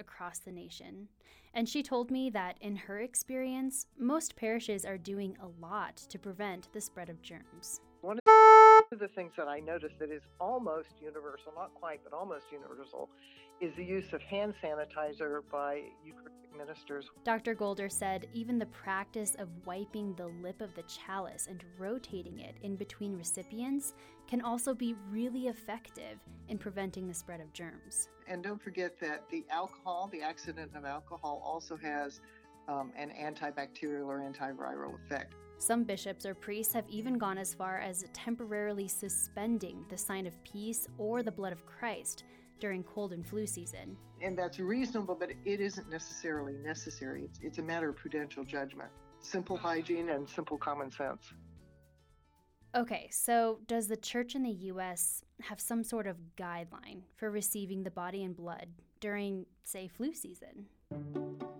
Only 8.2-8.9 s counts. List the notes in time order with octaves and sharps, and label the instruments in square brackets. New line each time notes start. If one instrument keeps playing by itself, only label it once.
[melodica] A4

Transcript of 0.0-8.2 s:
across the nation. And she told me that in her experience, most parishes are doing a lot to prevent the spread of germs. One